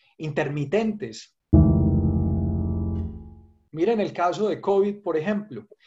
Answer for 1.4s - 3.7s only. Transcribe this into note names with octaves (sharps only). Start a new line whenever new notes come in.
F1 C#2 D#3 E3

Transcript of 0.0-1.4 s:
intermitentes.